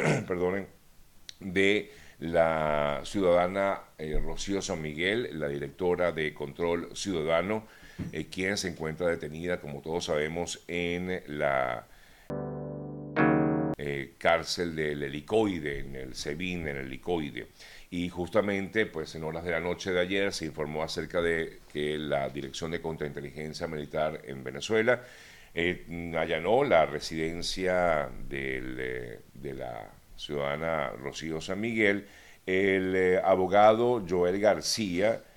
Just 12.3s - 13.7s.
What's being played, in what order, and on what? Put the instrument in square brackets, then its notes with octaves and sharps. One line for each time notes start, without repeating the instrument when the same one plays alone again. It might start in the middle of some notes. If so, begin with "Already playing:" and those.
Already playing: [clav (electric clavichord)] D2 D3 G3 B3
D#2 C#3 F#3 A#3 D#4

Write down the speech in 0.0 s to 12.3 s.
perdonen, de la ciudadana eh, Rocío San Miguel, la directora de Control Ciudadano, eh, quien se encuentra detenida, como todos sabemos, en la